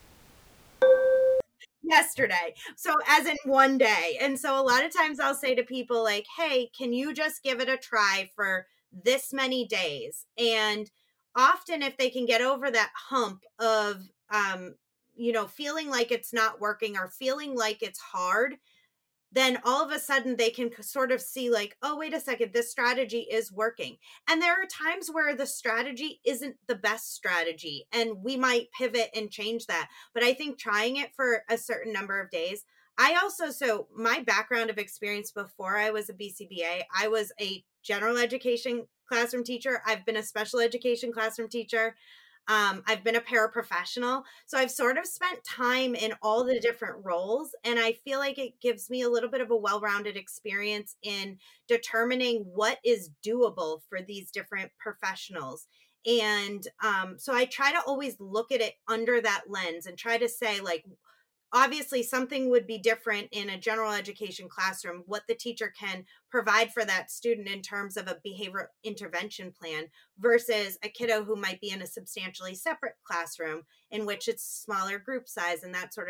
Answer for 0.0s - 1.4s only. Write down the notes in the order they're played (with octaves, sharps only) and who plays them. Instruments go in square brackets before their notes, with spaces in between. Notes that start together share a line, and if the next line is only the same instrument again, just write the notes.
[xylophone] C5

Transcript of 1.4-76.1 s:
yesterday. So, as in one day. And so, a lot of times I'll say to people, like, hey, can you just give it a try for this many days? And often, if they can get over that hump of, um, you know, feeling like it's not working or feeling like it's hard, then all of a sudden they can sort of see like oh wait a second this strategy is working. And there are times where the strategy isn't the best strategy and we might pivot and change that but i think trying it for a certain number of days i also so my background of experience before i was a bcba i was a general education classroom teacher. I've been a special education classroom teacher um, I've been a paraprofessional. So I've sort of spent time in all the different roles. And I feel like it gives me a little bit of a well rounded experience in determining what is doable for these different professionals. And um, so I try to always look at it under that lens and try to say, like, obviously something would be different in a general education classroom what the teacher can provide for that student in terms of a behavior intervention plan versus a kiddo who might be in a substantially separate classroom in which it's smaller group size and that sort